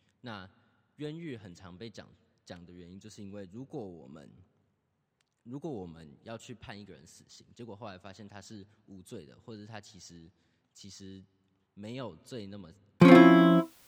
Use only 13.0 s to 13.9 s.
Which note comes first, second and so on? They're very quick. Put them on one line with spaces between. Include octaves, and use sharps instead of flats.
F3 C#4 C4 F4 E4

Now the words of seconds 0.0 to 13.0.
那冤狱很常被讲讲的原因，就是因为如果我们如果我们要去判一个人死刑，结果后来发现他是无罪的，或者是他其实。其实没有罪那么